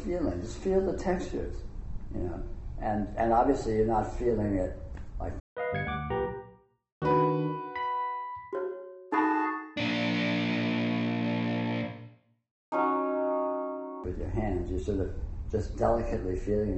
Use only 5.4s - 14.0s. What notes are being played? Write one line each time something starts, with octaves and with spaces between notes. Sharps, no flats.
B4 D#5 F5
G1 G3 G#6 C#7
D2 F#5 D6
B1 A#2 G4 B4 A#5
D#3 D4 F#4 B4
B5 B6
F#4 C#5
D#4 F#4 G#4 A4 A5 B5
A#2 D4
F#3 C#4 D#4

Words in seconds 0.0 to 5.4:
feeling, just feel the textures, you know. And, and obviously you're not feeling it like